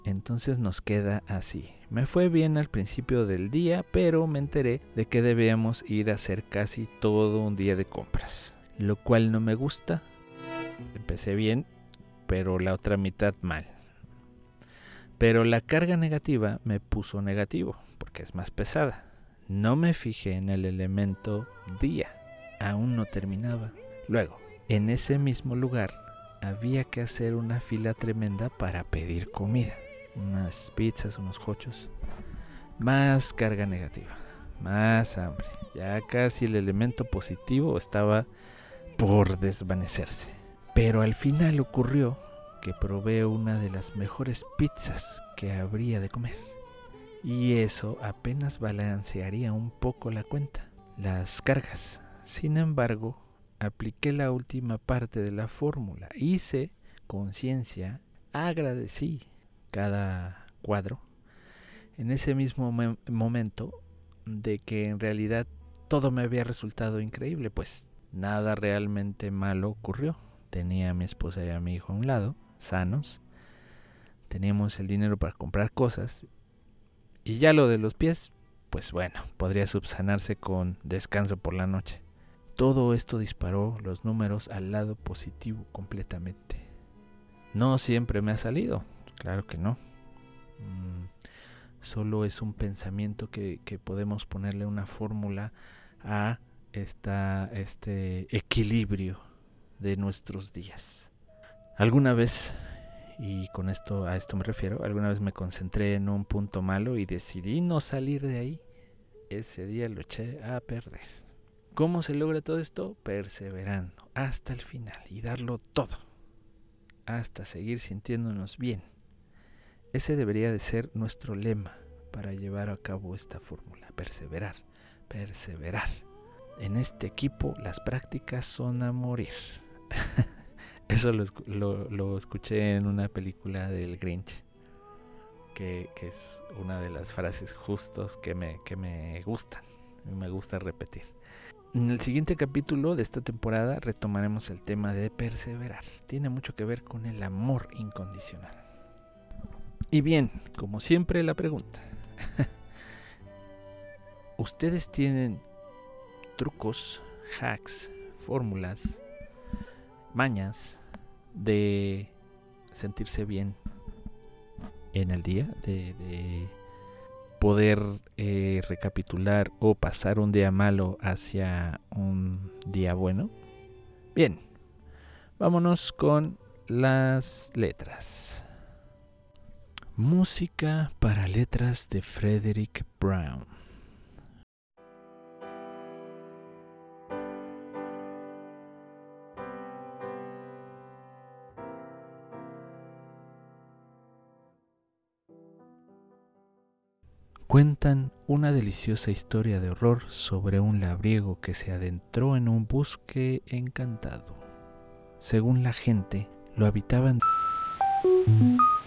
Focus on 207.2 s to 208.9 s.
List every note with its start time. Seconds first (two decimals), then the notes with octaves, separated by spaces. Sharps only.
207.22 E6
207.81 G5
208.04 F#4
208.27 A2
208.41 B3
208.59 D#6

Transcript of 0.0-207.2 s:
Entonces nos queda así. Me fue bien al principio del día, pero me enteré de que debíamos ir a hacer casi todo un día de compras, lo cual no me gusta. Empecé bien, pero la otra mitad mal. Pero la carga negativa me puso negativo, porque es más pesada. No me fijé en el elemento día, aún no terminaba. Luego, en ese mismo lugar, había que hacer una fila tremenda para pedir comida. Unas pizzas, unos cochos. Más carga negativa, más hambre. Ya casi el elemento positivo estaba por desvanecerse. Pero al final ocurrió que probé una de las mejores pizzas que habría de comer y eso apenas balancearía un poco la cuenta. Las cargas Sin embargo, apliqué la última parte de la fórmula. Hice conciencia, agradecí cada cuadro en ese mismo momento de que en realidad todo me había resultado increíble, pues nada realmente malo ocurrió. Tenía a mi esposa y a mi hijo a un lado, sanos. Teníamos el dinero para comprar cosas. Y ya lo de los pies, pues bueno, podría subsanarse con descanso por la noche. Todo esto disparó los números al lado positivo completamente. No siempre me ha salido, claro que no. Mm, solo es un pensamiento que, podemos ponerle una fórmula a esta, este equilibrio de nuestros días. Alguna vez, y con esto a esto me refiero, alguna vez me concentré en un punto malo y decidí no salir de ahí. Ese día lo eché a perder. ¿Cómo se logra todo esto? Perseverando hasta el final y darlo todo, hasta seguir sintiéndonos bien. Ese debería de ser nuestro lema para llevar a cabo esta fórmula, perseverar, perseverar. En este equipo las prácticas son a morir. Eso lo, escuché en una película del Grinch, que, es una de las frases justos que me, que me gustan, me gusta repetir. En el siguiente capítulo de esta temporada retomaremos el tema de perseverar. Tiene mucho que ver con el amor incondicional. Y bien, como siempre la pregunta. ¿Ustedes tienen trucos, hacks, fórmulas, mañas de sentirse bien en el día? De, poder eh, recapitular o pasar un día malo hacia un día bueno? Bien, vámonos con las letras. Música para letras de Frederick Brown. Cuentan una deliciosa historia de horror sobre un labriego que se adentró en un bosque encantado. Según la gente, lo habitaban